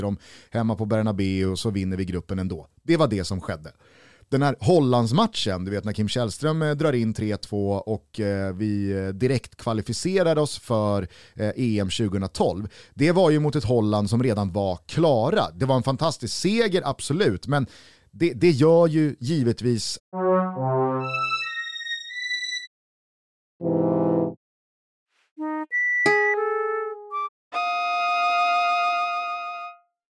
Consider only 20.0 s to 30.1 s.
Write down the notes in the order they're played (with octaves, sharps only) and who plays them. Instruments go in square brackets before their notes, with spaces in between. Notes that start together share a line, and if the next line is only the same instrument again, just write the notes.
[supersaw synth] F#3
C3
E6
A#6
B6
[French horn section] G#2 C3 E3
[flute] D#4
B6
[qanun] G#4
[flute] A4
D6
[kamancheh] F5 D#6